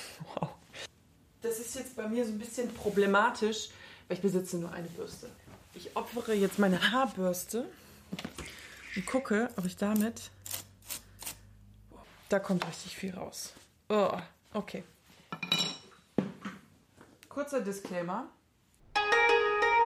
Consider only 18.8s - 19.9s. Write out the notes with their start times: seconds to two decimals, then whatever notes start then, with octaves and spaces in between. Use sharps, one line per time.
18.96 G#4
19.12 A#4
19.29 G#4
19.62 A#4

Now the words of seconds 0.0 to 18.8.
Wow. Ist jetzt bei mir so ein bisschen problematisch, weil ich besitze nur eine Bürste. Ich opfere jetzt meine Haarbürste und gucke, ob ich damit. Da kommt richtig viel raus. Oh, okay. Kurzer Disclaimer